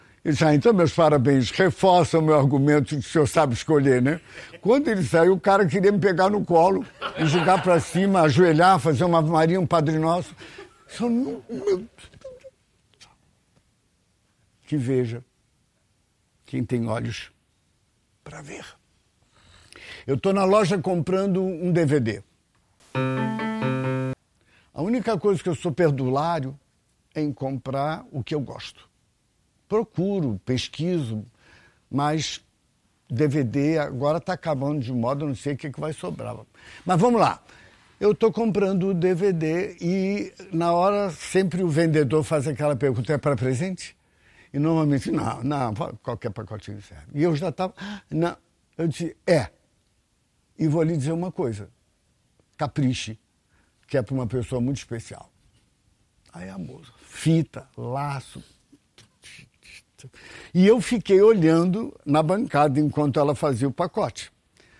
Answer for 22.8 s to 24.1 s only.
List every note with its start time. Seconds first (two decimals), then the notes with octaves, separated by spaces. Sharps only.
22.95 C3
23.17 A3
23.39 A3
23.62 C3
23.84 C3